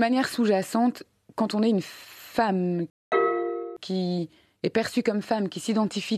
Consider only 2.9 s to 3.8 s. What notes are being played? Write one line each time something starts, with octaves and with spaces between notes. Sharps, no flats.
F4 G4 A#4 F5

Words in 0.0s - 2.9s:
manière sous-jacente, quand on est une femme